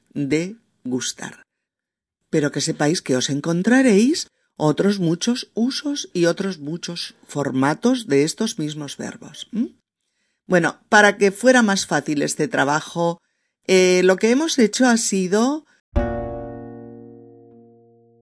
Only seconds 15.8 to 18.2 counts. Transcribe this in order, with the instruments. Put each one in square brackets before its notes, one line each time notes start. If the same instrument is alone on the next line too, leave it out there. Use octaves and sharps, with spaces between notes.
[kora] A#2 F#4 [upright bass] A#3 C#4